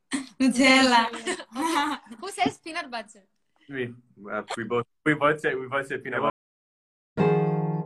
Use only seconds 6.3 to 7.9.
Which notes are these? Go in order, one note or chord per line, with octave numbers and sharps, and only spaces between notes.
D#3 F3 F4 F#4 G#4 C5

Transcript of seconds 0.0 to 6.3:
Nutella. Who says peanut butter? Me. Uh, we both. We both say we both say peanut Yeah, butter.